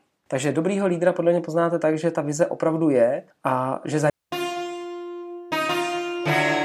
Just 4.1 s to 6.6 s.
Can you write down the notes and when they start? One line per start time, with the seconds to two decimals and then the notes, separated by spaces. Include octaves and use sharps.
4.32 F4
5.52 D#4
5.69 F4
6.25 D3 F#3 E4